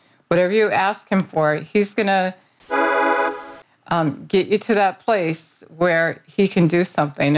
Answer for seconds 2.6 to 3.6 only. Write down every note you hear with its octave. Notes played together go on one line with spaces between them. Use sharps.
C#4 E4 G#4 B4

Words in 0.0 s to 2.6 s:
whatever you ask Him for, He's going to